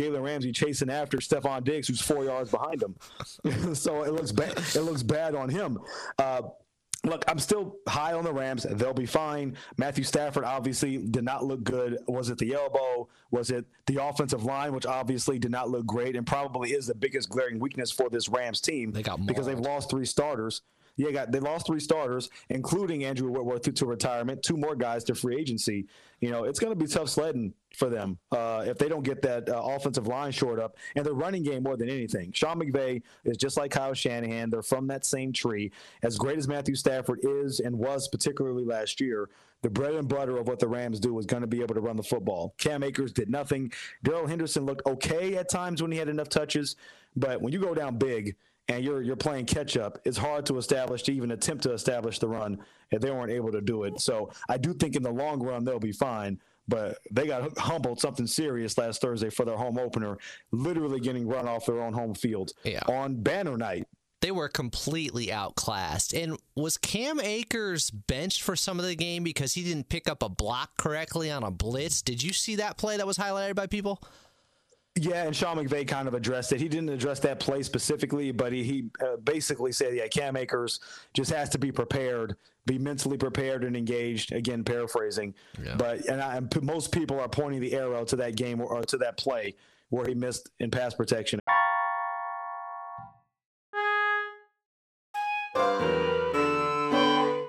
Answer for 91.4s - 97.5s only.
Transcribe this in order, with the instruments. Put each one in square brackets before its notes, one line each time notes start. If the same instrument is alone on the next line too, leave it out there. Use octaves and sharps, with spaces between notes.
[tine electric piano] F5 G5 A#5 B5 C#6 A6
[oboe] G#4
[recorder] G#5
[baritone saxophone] G2 [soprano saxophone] B4 [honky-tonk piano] C5 F5 [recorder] D6
[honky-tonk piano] E2 F#3 [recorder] A#4
[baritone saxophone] D3 [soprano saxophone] D4 [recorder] E6
[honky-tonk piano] B3 D4 C#5 [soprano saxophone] G5 [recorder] B5
[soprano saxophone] B4